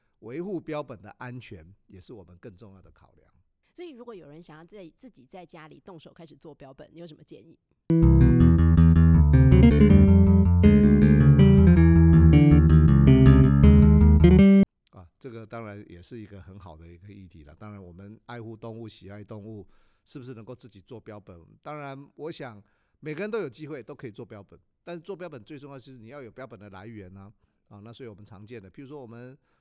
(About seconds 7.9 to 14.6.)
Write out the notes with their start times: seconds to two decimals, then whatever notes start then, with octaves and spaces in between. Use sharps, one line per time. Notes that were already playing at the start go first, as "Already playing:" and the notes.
Already playing: E3
8.03 C2
8.21 B2
8.40 E2
8.58 E2
8.77 E2
8.96 E2
9.14 D2
9.33 C3
9.51 D2 F#3
9.63 A#3
9.71 D2 A3
9.81 G#3
9.90 F2 G3
10.08 F2
10.27 F2
10.45 F2
10.64 D2 G#3
10.83 D2
11.02 D2
11.20 C#3
11.38 E2 G3
11.58 E2
11.67 F3
11.76 E2 E3
11.96 E2
12.13 D#2
12.33 D3
12.51 D#2
12.69 D#2
12.88 C#2
13.07 C3
13.26 C#2
13.44 C#2
13.63 D#2 G#3
13.82 D#2
14.01 D#2
14.20 D#2 F3
14.31 F#3
14.39 G3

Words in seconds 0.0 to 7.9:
维护标本的安全也是我们更重要的考量。所以，如果有人想要在自己在家里动手开始做标本，你有什么建议？